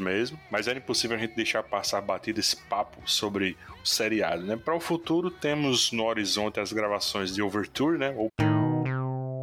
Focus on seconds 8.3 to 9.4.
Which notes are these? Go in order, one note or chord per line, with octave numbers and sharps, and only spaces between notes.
A2 D#3
B2
C3